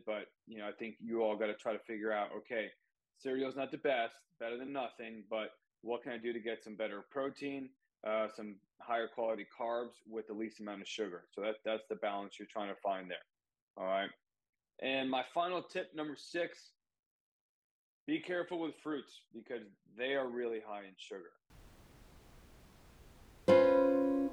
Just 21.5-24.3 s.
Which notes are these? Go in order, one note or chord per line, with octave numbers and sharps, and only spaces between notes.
C#4 F4 B4 C5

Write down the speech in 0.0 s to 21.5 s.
But you know I think you all got to try to figure out. Okay, cereal's not the best, better than nothing, but what can I do to get some better protein, uh, some higher quality carbs with the least amount of sugar? So that that's the balance you're trying to find there. All right. And my final tip number six be careful with fruits because they are really high in sugar.